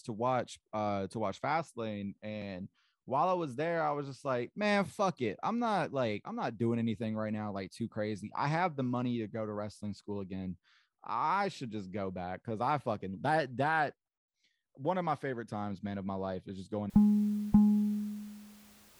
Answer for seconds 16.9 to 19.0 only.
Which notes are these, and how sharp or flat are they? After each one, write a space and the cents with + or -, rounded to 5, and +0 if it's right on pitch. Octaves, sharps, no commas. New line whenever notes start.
G#3 +5
G#3 +10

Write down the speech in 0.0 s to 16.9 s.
to watch uh to watch fastlane and while i was there i was just like man fuck it. I'm not like i'm not doing anything right now like too crazy. I have the money to go to wrestling school again. I should just go back because i fucking that that one of my favorite times man of my life is just going